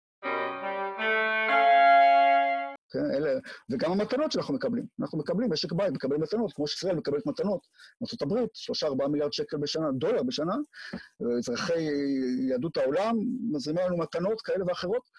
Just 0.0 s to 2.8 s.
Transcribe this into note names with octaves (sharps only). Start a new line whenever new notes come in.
F#2 B2 G3 C#4 D#5
G3
A3
C#4 F5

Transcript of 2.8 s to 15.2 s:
כן, אלה, וגם המתנות שאנחנו מקבלים. אנחנו מקבלים, משק בית מקבל מתנות, כמו שישראל מקבלת מתנות. ארה"ב, 3-4 מיליארד שקל בשנה, דולר בשנה, אזרחי יהדות העולם מזרימים לנו מתנות כאלה ואחרות,